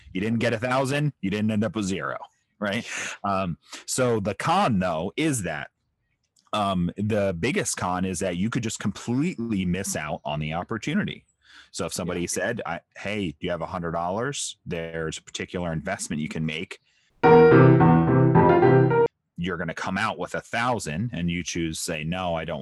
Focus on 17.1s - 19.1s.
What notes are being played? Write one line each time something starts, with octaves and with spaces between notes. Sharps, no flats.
E2 A#4
C3 E3
E2
C3 E3
F2 G4
F4
C3 E3 G4
A#4